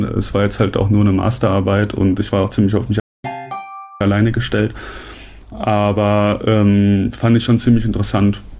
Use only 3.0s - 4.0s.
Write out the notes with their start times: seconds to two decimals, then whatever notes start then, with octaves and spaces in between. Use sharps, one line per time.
3.24 C3 G4 F5 G#5 A5
3.51 G5 D6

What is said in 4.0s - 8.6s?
alleine gestellt. Aber ähm, fand ich schon ziemlich interessant